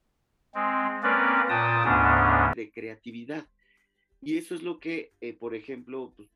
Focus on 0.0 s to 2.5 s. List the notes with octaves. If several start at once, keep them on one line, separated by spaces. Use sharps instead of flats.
G#3 C4
A#3 C4 C#4 A#4 B4 D5
A#2 G5 A5 D#6
D2 G#2 C#3 B3 C#4 D4